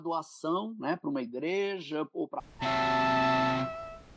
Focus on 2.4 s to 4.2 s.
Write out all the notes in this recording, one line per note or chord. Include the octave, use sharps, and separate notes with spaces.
C3 F#3 E5 A5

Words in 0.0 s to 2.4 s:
doação, né, para uma igreja ou para